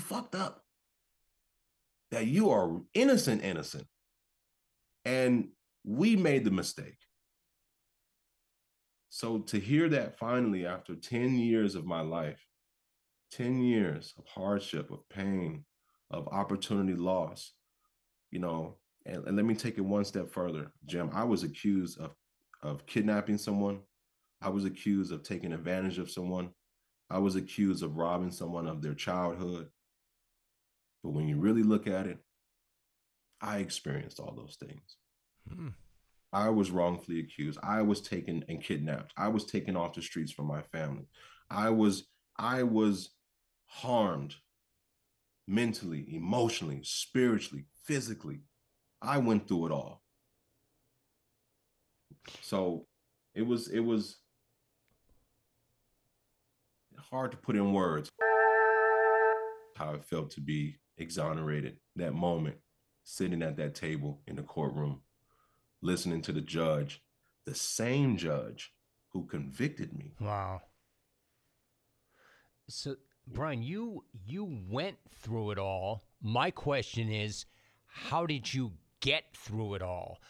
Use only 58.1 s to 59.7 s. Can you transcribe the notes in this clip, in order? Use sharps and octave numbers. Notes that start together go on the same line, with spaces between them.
A4 E5 G5 A5